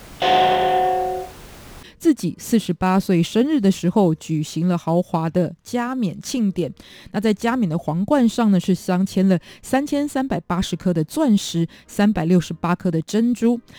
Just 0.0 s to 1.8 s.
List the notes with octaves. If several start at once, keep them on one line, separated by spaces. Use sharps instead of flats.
F#4 C5 C#5 F5 F#5